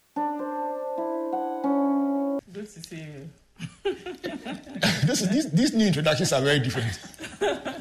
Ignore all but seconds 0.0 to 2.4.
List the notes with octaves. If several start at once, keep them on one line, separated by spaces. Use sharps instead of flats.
D4
C5
E4
F#5
C#4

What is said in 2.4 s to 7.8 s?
Good to see you. this, these, these new introductions are very different.